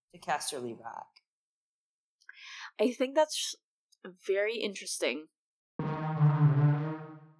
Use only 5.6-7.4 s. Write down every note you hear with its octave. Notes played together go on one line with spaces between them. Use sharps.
D#3
D3
D#3
D3
C3
D3
D#3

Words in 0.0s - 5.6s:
to Casterly Rock. I think that's very interesting.